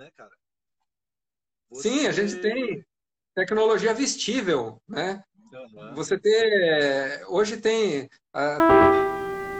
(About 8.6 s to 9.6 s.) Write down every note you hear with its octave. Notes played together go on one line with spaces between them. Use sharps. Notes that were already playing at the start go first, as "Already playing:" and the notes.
Already playing: E4
G4
G4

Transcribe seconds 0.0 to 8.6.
né, cara? Você... Sim, a gente tem tecnologia vestível, né? Uhum. Você ter. Hoje tem a